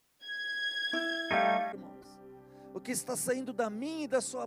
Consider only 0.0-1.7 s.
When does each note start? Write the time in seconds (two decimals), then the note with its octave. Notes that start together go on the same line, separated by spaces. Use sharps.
0.25 G#6
0.93 E4
1.31 G3 A3 D#4 G4 F5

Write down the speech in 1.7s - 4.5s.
irmãos? O que está saindo da minha e da sua